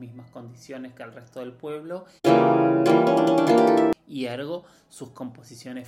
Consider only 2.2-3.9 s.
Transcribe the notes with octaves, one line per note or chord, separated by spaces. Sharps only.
C#3 E3 G3 A#3 F4
E3 G3 A#3 F4
C#4
D4
C#4
D4
E3 A#3 F4
G4
A4
E5